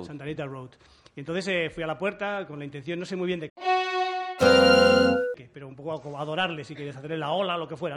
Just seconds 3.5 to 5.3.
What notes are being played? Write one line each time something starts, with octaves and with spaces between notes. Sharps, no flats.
F#4
F2 G3 A#3 C4 B4 F6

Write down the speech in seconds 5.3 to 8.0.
qué, pero un poco como adorarle, si querías hacerle la ola o lo que fuera,